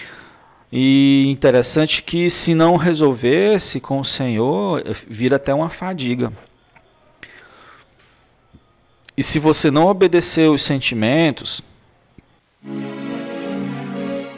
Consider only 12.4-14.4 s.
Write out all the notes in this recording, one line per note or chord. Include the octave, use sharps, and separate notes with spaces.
C#3 G#3 C#4 E4
E3 A#3 C#4 E4
G3 A#3 C#4 G#4
C#3 G3 B3
A#3 C#4 G#4 C#5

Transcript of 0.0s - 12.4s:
E interessante que se não resolvesse com o Senhor, vira até uma fadiga. E se você não obedecer os sentimentos,